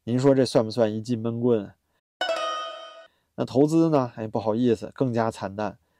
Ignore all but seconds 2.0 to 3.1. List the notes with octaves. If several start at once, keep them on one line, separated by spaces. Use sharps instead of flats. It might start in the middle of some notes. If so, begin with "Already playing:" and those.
F#5
E5
D#5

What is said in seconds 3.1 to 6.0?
那投资呢？哎，不好意思，更加惨淡。